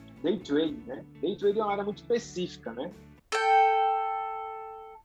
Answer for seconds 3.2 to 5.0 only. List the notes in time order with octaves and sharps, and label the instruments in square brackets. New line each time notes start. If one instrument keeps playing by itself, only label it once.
[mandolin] A4 G5